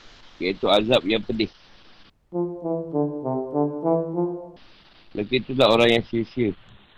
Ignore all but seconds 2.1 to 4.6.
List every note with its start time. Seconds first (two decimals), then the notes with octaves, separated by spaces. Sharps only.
2.33 F3
2.64 E3
2.93 D3
3.24 C3
3.54 D3
3.84 E3
4.15 F3